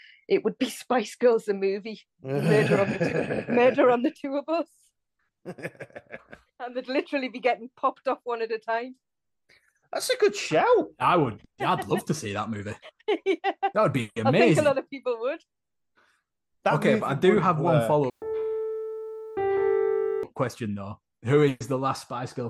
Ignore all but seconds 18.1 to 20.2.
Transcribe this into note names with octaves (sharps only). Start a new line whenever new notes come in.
A4
G4
A4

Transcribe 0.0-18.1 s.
it would be Spice Girls the movie, Murder on the Murder on the Tour Bus, and they'd literally be getting popped off one at a time. That's a good show. I would. I'd love to see that movie. yeah, That would be amazing. I think a lot of people would. That okay, but I do would have one follow